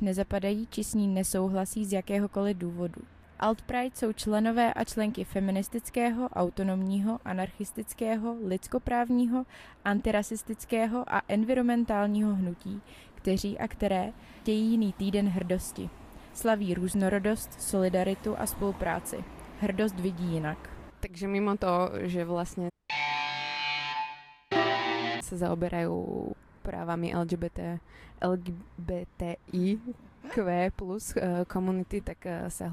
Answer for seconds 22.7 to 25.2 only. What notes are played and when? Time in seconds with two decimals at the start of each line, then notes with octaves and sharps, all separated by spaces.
22.90 F#5 A5
24.52 A#2 E4 G4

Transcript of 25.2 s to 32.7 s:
sa zaoberajú právami LGBT, LGBTIQ plus eh, komunity, tak eh, sa